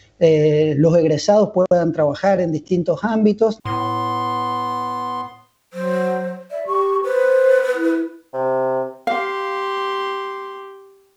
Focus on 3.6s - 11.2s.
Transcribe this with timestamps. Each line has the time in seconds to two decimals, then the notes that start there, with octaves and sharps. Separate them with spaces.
3.65 A2 B3 C6
5.73 F#3 C5
6.51 D5 E5
6.67 G4 C#6
7.04 B4 C5
7.75 E4
8.34 C3
9.07 G4 F5 C6